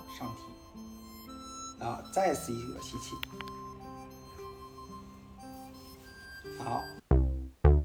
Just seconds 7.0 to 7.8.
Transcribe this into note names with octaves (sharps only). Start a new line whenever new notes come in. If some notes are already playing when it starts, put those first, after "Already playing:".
C2
D2